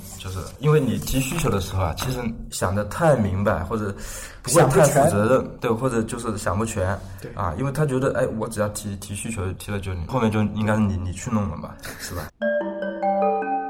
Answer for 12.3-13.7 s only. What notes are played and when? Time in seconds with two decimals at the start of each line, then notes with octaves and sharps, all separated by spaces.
12.41 A3 D5
12.61 G3 E4
12.82 G3 C#5
13.01 G3 G5
13.22 A4
13.42 C#4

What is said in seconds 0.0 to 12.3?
就是因为你提需求的时候啊，其实想的太明白或者不会太负责任，对，或者就是想不全，对啊，因为他觉得，哎，我只要提提需求提了就你，后面就应该是你你去弄了嘛，是吧？